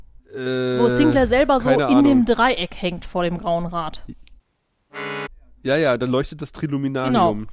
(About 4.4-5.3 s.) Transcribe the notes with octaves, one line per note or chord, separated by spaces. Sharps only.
D3 G#3 C#4 G#4 B4